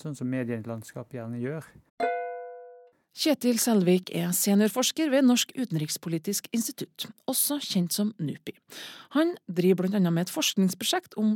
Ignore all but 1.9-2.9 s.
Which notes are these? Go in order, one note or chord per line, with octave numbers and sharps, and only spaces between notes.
B4 F5